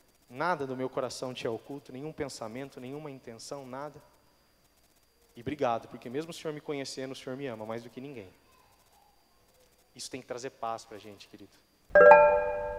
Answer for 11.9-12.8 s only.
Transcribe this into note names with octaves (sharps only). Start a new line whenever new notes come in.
D5
B4
D5
A5